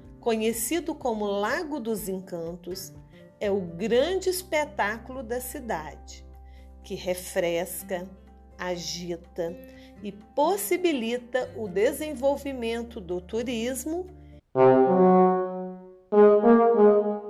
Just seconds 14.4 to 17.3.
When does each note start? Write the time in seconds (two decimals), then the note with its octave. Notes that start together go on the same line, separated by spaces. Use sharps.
14.56 C3
14.88 F#3
16.13 G#3
16.44 A#3
16.76 G#3